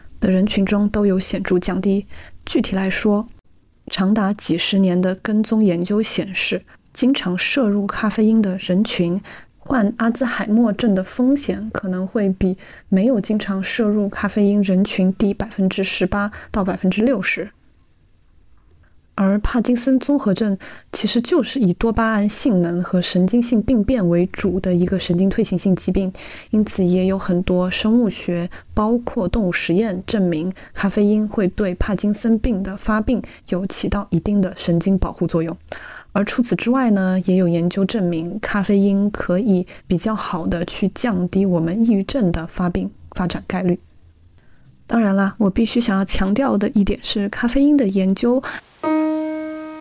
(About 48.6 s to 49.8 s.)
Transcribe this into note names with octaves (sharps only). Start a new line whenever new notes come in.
D#4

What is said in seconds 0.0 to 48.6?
的人群中都有显著降低。具体来说，长达几十年的跟踪研究显示，经常摄入咖啡因的人群，患阿兹海默症的风险可能会比没有经常摄入咖啡因人群低百分之十八到百分之六十。而帕金森综合症其实就是以多巴胺性能和神经性病变为主的一个神经退行性疾病，因此也有很多生物学，包括动物实验证明咖啡因会对帕金森病的发病有起到一定的神经保护作用。而除此之外呢，也有研究证明咖啡因可以比较好的去降低我们抑郁症的发病发展概率。当然啦，我必须想要强调的一点是，咖啡因的研究